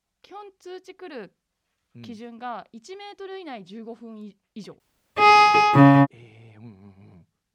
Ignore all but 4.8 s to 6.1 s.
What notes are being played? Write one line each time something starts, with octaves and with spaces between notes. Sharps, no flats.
G#4
C#3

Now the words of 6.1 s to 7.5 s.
ええうんうんうん。